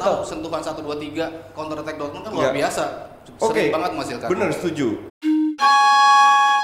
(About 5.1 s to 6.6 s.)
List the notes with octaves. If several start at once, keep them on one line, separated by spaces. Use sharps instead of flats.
D#4
G#5 C#6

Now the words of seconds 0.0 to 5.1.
tahu sentuhan 1 2 3 counter attack Dortmund kan luar Iya. biasa. Oke, Sering banget menghasilkan. bener setuju.